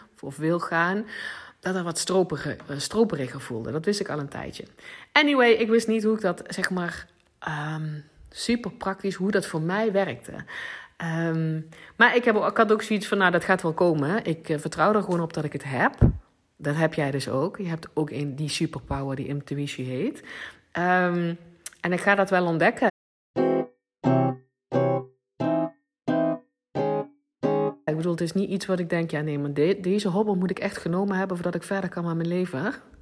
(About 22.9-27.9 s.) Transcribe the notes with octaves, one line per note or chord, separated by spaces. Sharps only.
E3 G#3 C4 F#4
C3 E3 C4 F#4 C#5
C3 E3 C4 F#4 C#5
E3 C4 D#4
E3 C4 D#4
D#3 G#3 C#4 G#4
D#3 G#3 C#4 G#4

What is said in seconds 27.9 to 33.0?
Ik bedoel, het is niet iets wat ik denk, ja nee, maar de, deze hobbel moet ik echt genomen hebben voordat ik verder kan met mijn leven.